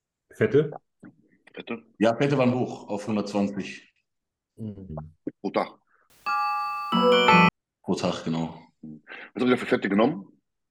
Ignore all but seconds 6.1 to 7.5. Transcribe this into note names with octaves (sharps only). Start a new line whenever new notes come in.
G#5 D6 F6
B2 F#3 A#3 B5 E6
A#4 C#6 F#6 D7 G7
G2 F3 A4 D6 B6 D#7